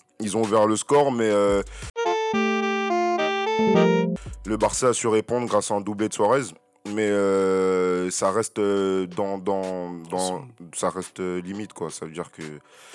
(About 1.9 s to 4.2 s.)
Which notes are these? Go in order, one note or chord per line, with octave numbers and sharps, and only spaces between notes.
A#4
F4 A4
A3 G4
G4
F4
D#4 G4
A4
A3
G3
F3 D#4 G4 A#4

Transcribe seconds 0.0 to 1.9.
ils ont ouvert le score, mais euh,